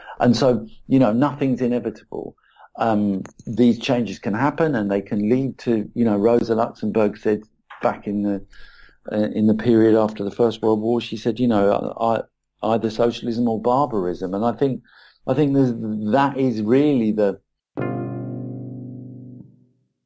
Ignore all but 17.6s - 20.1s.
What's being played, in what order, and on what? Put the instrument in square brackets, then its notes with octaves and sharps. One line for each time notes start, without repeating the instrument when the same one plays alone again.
[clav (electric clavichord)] G1 F4 [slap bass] B2 C#4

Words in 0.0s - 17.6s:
And so, you know, nothing's inevitable. Um, these changes can happen and they can lead to, you know, Rosa Luxemburg said back in the, uh, in the period after the First World War, she said, you know, I, either socialism or barbarism. And I think, I think that is really the,